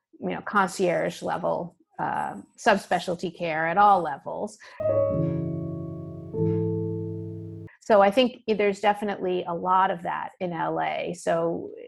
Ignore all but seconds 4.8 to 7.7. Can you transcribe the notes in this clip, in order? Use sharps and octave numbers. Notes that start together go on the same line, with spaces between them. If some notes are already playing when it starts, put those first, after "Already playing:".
Already playing: G#2 D#5 E5
C#5
F#2 C#3 E3
G#2 E3 A4